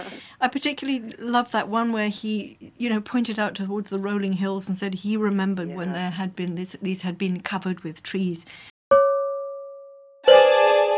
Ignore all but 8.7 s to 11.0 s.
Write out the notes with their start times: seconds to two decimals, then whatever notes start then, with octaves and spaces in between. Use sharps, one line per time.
8.91 C#5 D6
10.28 G#4 B4 C5 D5 A5 F#7